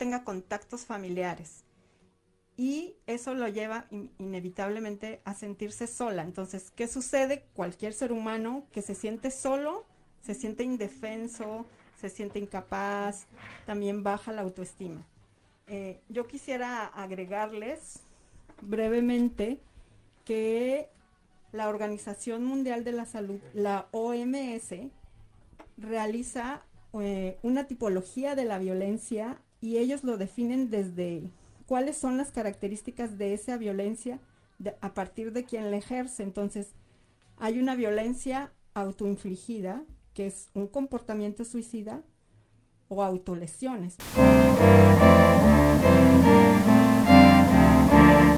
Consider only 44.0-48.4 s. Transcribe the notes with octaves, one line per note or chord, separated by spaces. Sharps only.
D2 C3 G3 C5
G2 E3 G3 A#3
F2 E3 A3 C4 D5
D2 D3 A3
F2 C3 E3 G3 C4 C5
A2 G3 A#3 D4 A#4
A#2 A3 C4
F2 D3 G3 C4 F5
D2 C3 F3 C4
D2 D3 F3 A#3 D4